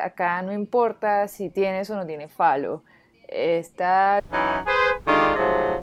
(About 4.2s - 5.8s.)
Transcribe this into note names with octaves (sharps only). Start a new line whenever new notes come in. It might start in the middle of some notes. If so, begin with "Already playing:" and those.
E3 F#3 C#4 D#4 E4
G#4 B4 C5
D3 D#3 G#3 D4 F4 G4
G#2 C3 F3 F#3 G#3 A3